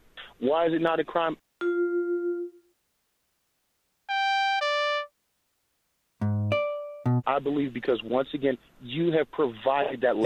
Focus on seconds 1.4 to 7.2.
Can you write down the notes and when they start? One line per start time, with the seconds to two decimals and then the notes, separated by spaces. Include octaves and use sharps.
1.61 F4
4.09 G5
4.61 D5
6.21 G#2
6.52 D5
7.06 B2